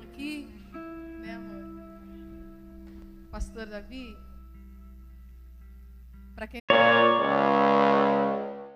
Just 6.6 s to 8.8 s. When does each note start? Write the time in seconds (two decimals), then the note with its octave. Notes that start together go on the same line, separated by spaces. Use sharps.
6.70 A#2 C#5 D5
7.19 C#2